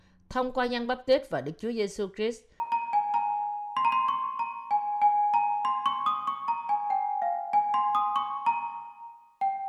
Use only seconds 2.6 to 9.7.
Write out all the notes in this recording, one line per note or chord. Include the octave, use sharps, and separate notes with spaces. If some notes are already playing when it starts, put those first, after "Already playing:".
Already playing: A#5
A#5
G#5
A#5
C6
A#5
C6
C#6
A#5
G#5
G#5
A#5
C6
C#6
D#6
C#6
A#5
G#5
G5
F5
G#5
C6
D#6
C#6
A#5
G5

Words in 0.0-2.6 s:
Thông qua nhân bắp tít và Đức Chúa Giêsu Christ,